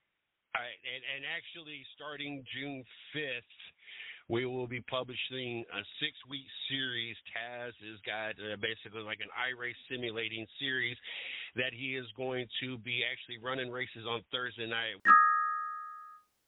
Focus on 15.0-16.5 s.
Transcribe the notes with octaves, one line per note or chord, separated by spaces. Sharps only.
D#6 E6 G#6 A#6